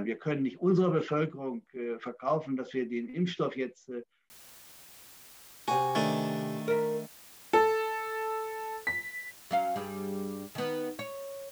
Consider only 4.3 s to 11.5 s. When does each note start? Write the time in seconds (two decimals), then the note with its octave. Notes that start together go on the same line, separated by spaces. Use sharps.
5.68 C3 F#4 G#5
5.95 D#3 A3 D4
6.68 A#4 E5
7.53 A4
8.87 B6
9.51 F#3 C#4 F5
9.76 G2 G3 G#4
10.55 D#3 B3
10.99 C#5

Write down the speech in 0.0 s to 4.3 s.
Wir können nicht unserer Bevölkerung äh, verkaufen, dass wir den Impfstoff jetzt äh,